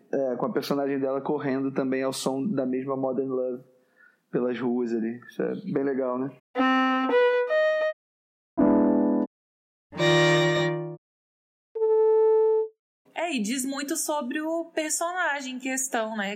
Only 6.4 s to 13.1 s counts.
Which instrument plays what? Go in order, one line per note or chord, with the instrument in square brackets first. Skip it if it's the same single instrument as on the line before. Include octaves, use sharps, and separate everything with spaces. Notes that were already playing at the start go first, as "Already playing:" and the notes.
[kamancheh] C4
B4
D#5
[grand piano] G#3 B3 D4 E4
[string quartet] D#3 F4 D5 A#6
[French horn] A4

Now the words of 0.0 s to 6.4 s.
é, com a personagem dela correndo também ao som da mesma Modern Love pelas ruas ali. Isso é bem legal, né?